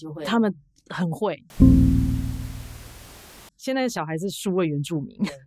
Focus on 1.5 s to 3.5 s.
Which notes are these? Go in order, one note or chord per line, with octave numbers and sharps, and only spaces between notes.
D#1 A#1 A2 C4